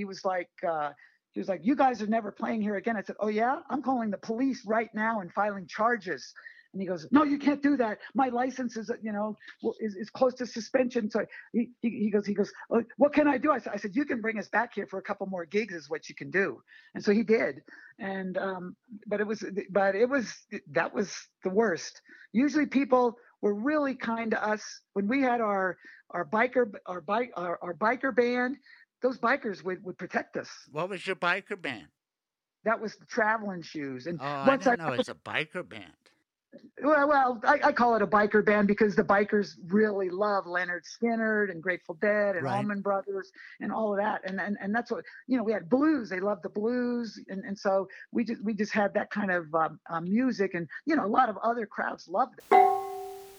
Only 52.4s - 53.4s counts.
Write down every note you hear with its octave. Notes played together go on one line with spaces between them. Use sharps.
G4 F#5 G5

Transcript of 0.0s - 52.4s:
was like. Uh, he was like, "You guys are never playing here again." I said, "Oh yeah, I'm calling the police right now and filing charges." And he goes, "No, you can't do that. My license is, you know, is, is close to suspension." So he, he, he goes, he goes, oh, "What can I do?" I said, "I said you can bring us back here for a couple more gigs, is what you can do." And so he did. And um, but it was, but it was that was the worst. Usually people were really kind to us when we had our our biker our bike our, our biker band. Those bikers would, would protect us. What was your biker band? That was the traveling shoes. And Oh, I once didn't know it's a biker band. well, well, I, I call it a biker band because the bikers really love Lynyrd Skynyrd and Grateful Dead and Right. Allman Brothers and all of that, and, and and that's what you know. We had blues; they loved the blues, and, and so we just we just had that kind of um, uh, music, and you know, a lot of other crowds loved